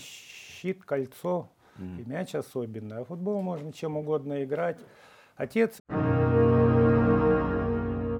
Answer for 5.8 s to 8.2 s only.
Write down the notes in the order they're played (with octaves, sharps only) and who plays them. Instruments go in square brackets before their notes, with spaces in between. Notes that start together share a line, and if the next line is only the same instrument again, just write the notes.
[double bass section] F#1 B1 F#2 D#3 A#3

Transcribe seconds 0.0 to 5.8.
щит, кольцо и мяч особенно. А футбол можно чем угодно играть. Отец